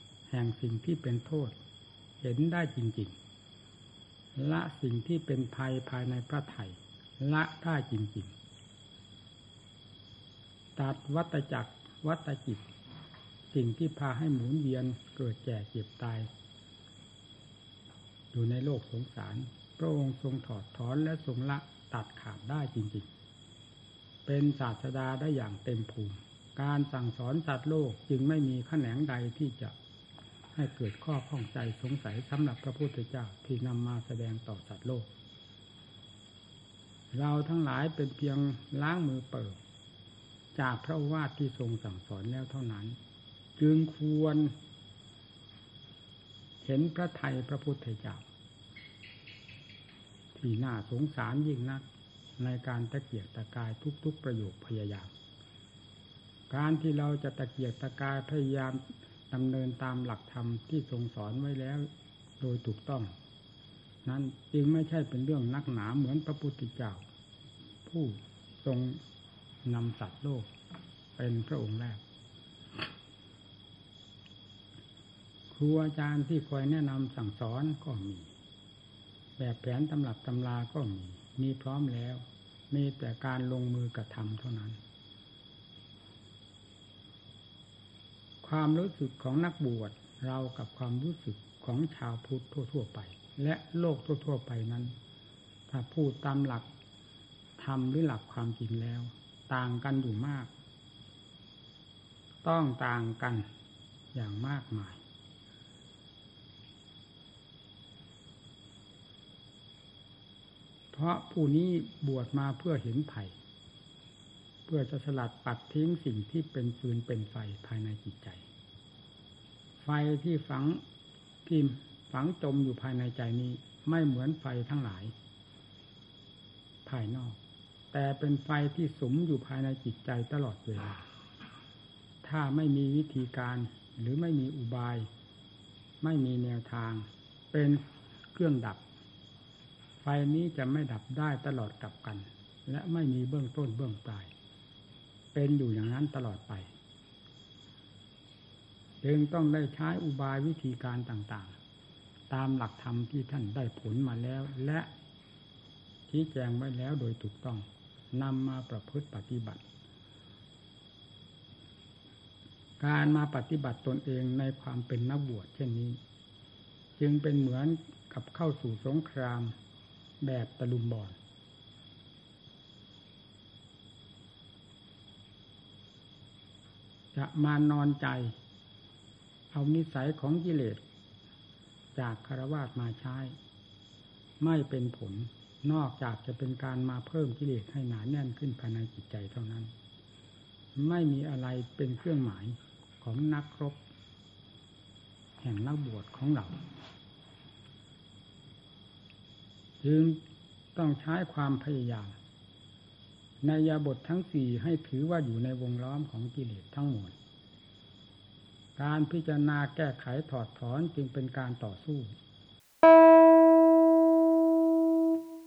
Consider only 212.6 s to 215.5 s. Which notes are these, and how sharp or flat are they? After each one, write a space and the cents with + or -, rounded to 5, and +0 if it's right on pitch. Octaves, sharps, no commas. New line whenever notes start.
E4 -20